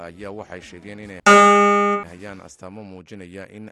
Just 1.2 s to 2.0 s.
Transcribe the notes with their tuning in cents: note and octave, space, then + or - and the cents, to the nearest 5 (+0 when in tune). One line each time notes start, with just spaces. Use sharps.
G#3 -35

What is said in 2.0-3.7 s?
hayaan astaamo muujinaya in